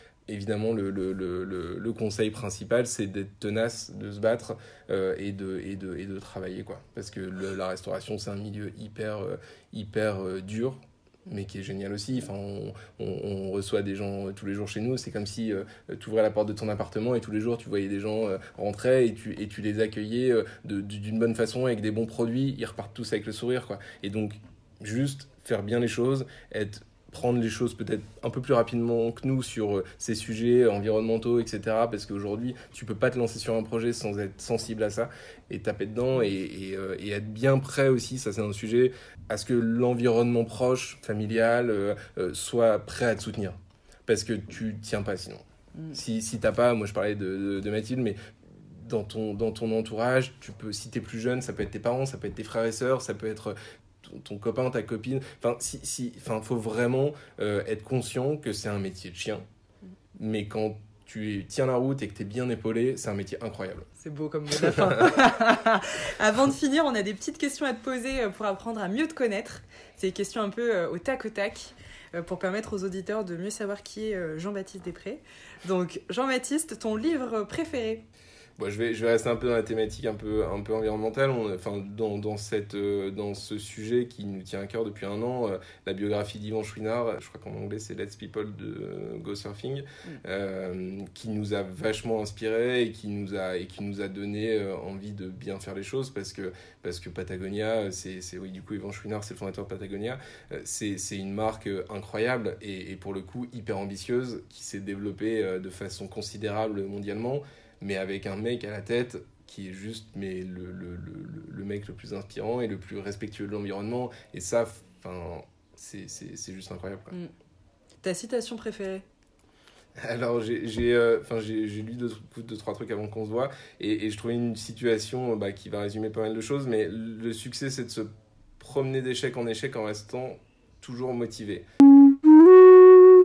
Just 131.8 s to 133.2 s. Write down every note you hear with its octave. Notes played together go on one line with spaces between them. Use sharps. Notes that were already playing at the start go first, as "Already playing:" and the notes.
Already playing: C#4
D#4
E4
F#4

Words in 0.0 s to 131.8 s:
évidemment, le, conseil principal, c'est d'être tenace, de se battre euh, et, de, travailler, quoi. Parce que la restauration, c'est un milieu hyper, euh, euh, dur mais qui est génial aussi. Enfin, on, reçoit des gens tous les jours chez nous. C'est comme si tu ouvrais la porte de ton appartement et tous les jours tu voyais des gens rentrer et tu, et tu les accueillais d'une bonne façon avec des bons produits. Ils repartent tous avec le sourire, quoi. Et donc, juste faire bien les choses, être prendre les choses peut-être un peu plus rapidement que nous sur euh, ces sujets environnementaux, etc. Parce qu'aujourd'hui, tu peux pas te lancer sur un projet sans être sensible à ça et taper dedans et, et, euh, et être bien prêt aussi, ça c'est un sujet, à ce que l'environnement proche, familial, euh, soit prêt à te soutenir. Parce que tu tiens pas sinon. Mm. Si, si t'as pas, moi je parlais de, de, Mathilde, mais dans ton, dans ton entourage, tu peux, si t'es plus jeune, ça peut être tes parents, ça peut être tes frères et sœurs, ça peut être ton, copain, ta copine. Enfin, si, si, enfin, faut vraiment euh, être conscient que c'est un métier de chien. Mm. Mais quand tu tiens la route et que tu es bien épaulé, c'est un métier incroyable. C'est beau comme mot de la fin. Avant de finir, on a des petites questions à te poser euh, pour apprendre à mieux te connaître. C'est des questions un peu euh, au tac au tac pour permettre aux auditeurs de mieux savoir qui est Jean-Baptiste Després. Donc, Jean-Baptiste, ton livre préféré? Bon, je vais, je vais rester un peu dans la thématique un peu, un peu environnementale. On, enfin, dans, dans, cette, euh, dans ce sujet qui nous tient à cœur depuis un an, euh, la biographie d'Yvan Chouinard, je crois qu'en anglais c'est Let's People de Go Surfing, mm. euh, qui nous a vachement inspiré et qui nous a, et qui nous a donné envie de bien faire les choses parce que, parce que Patagonia, c'est, c'est oui, du coup, Yvan Chouinard, c'est le fondateur de Patagonia, c'est, c'est une marque incroyable et, et, pour le coup hyper ambitieuse qui s'est développée de façon considérable mondialement mais avec un mec à la tête qui est juste mais le, le, le, le mec le plus inspirant et le plus respectueux de l'environnement. Et ça, c'est juste incroyable. Quoi. Mm. Ta citation préférée? Alors j'ai euh, enfin j'ai lu deux, deux, trois trucs avant qu'on se voit et, et, je trouvais une situation bah, qui va résumer pas mal de choses mais le succès c'est de se promener d'échec en échec en restant toujours motivé